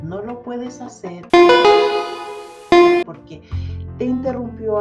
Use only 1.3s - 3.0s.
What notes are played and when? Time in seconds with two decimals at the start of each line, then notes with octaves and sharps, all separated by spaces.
1.33 F4
1.49 B4
1.65 G#4
2.72 F4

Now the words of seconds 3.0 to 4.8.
porque te interrumpió